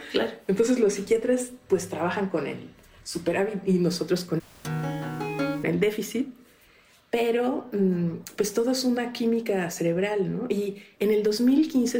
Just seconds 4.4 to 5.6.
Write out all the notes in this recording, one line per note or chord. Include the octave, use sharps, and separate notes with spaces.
B2 D#3
C#4
B2
G#4
C#4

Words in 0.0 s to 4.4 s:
claro. Entonces los psiquiatras pues trabajan con el superávit y nosotros con